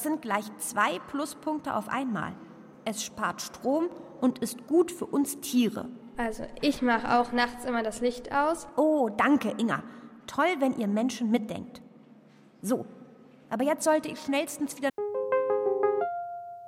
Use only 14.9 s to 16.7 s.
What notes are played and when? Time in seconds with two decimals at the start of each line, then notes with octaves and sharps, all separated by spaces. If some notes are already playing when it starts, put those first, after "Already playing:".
14.98 G#4
15.15 C5
15.32 C5
15.50 G#4
15.66 G4
15.83 G#4
16.01 F5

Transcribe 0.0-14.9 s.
sind gleich zwei Pluspunkte auf einmal. Es spart Strom und ist gut für uns Tiere. Also ich mache auch nachts immer das Licht aus. Oh, danke, Inga. Toll, wenn ihr Menschen mitdenkt. So, aber jetzt sollte ich schnellstens wieder